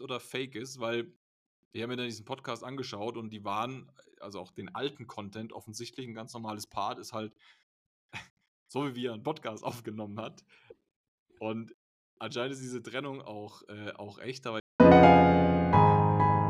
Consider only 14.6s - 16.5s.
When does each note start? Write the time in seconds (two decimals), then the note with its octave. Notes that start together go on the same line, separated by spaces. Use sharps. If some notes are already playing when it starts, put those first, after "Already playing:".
14.80 F2 C#3 F3 B4 D#5
14.91 D#5 F#5
15.03 F5 G#5
15.73 G#2 D#3 G#5 B5
16.20 G#5 B5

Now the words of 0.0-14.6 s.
oder fake ist, weil ich habe mir dann diesen Podcast angeschaut und die waren, also auch den alten Content, offensichtlich ein ganz normales Part, ist halt so, wie wir einen Podcast aufgenommen hat. Und anscheinend ist diese Trennung auch, äh, auch echt, aber